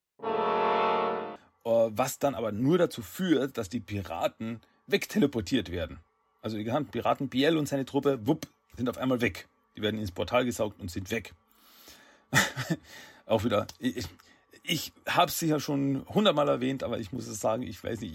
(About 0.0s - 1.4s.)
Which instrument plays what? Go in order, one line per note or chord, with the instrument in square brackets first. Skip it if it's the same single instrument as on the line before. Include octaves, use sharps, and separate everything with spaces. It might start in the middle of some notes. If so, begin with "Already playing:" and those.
[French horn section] G#2 C#3 F#3 A3 A#3